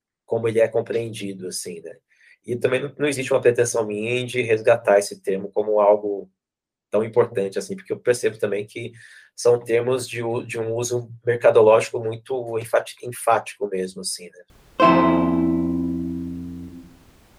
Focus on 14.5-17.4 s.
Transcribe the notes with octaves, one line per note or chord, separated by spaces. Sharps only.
F2 E4 C5